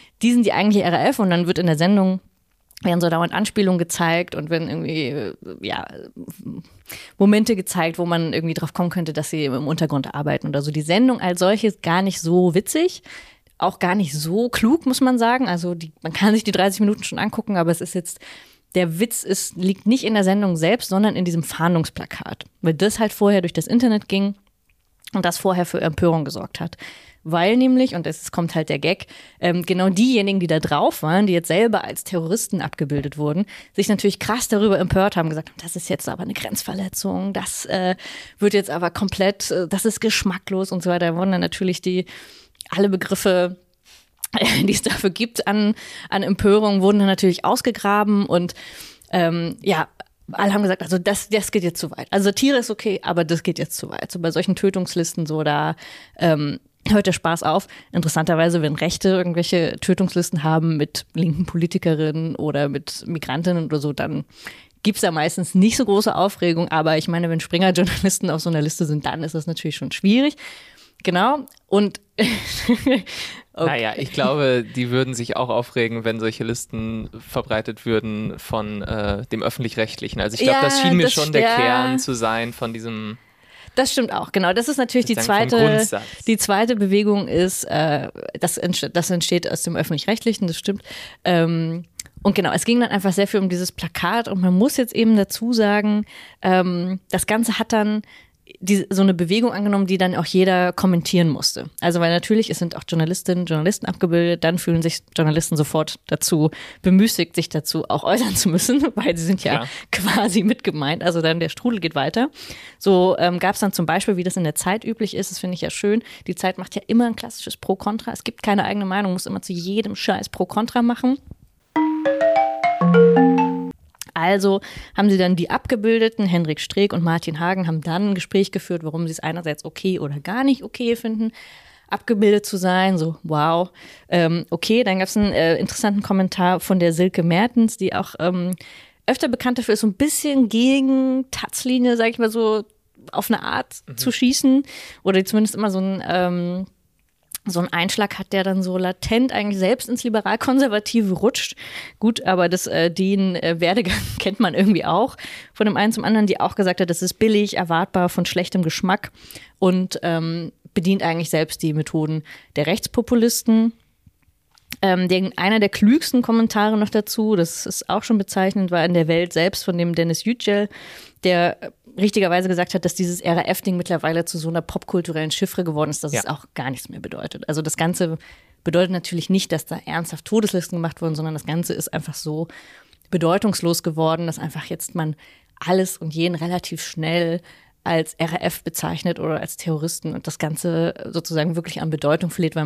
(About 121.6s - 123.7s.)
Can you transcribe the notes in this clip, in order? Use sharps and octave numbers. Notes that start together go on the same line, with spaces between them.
D#4
C#5
E5
G5
F5
F3
A#4
C4
A5